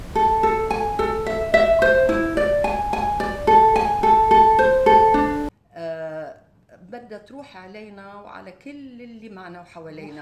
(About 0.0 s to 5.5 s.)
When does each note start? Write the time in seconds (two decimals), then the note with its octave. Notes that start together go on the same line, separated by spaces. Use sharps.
0.15 A4
0.43 A4
0.70 G#5
0.99 A4
1.26 E5
1.54 E5
1.82 C5
2.09 E4
2.37 D5
2.64 G#5
2.93 G#5
3.20 D5
3.47 A4
3.76 G#5
4.03 A4
4.31 A4
4.59 C5
4.86 A4
5.14 D4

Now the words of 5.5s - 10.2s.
آه بدها تروح علينا وعلى كل اللي معنا وحوالينا.